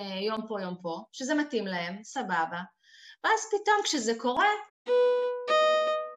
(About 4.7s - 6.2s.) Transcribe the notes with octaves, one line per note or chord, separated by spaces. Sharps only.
B4
D#5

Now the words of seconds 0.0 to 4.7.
יום פה, יום פה, שזה מתאים להם, סבבה, ואז פתאום כשזה קורה,